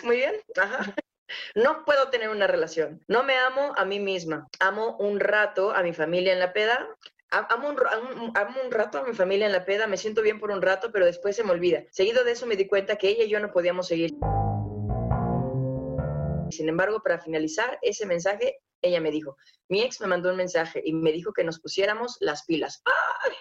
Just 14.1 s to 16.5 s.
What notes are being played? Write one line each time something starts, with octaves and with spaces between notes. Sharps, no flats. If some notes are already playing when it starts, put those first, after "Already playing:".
Already playing: D4
G#1
G#2
G#2
A#1
A#1
C3
C3
D2
D2
F2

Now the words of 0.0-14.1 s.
Muy bien. Ajá. No puedo tener una relación. No me amo a mí misma. Amo un rato a mi familia en la peda. Amo un, amo un, rato a mi familia en la peda, me siento bien por un rato, pero después se me olvida. Seguido de eso me di cuenta que ella y yo no podíamos seguir.